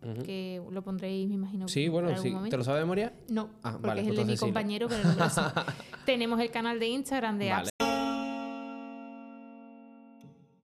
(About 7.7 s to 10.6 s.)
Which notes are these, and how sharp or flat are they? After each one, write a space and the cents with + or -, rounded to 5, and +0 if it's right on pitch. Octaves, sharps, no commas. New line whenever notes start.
A#3 -35 C#4 -30